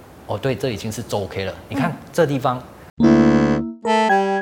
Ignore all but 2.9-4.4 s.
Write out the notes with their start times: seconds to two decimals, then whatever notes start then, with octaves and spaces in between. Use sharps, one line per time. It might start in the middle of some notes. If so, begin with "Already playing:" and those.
3.00 D2 A#3 E4
3.85 A3 A#4
4.09 G3 G5 G#6